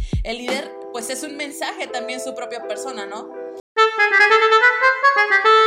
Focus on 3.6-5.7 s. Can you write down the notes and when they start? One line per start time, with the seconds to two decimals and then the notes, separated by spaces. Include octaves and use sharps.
3.78 A4
3.99 G#4
4.12 G4
4.20 G#4
4.31 A4
4.41 A4
4.51 A4
4.62 B4
4.82 C5
5.04 C#5
5.17 G#4
5.31 G4
5.45 A4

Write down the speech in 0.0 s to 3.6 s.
El líder pues es un mensaje también su propia persona, ¿no?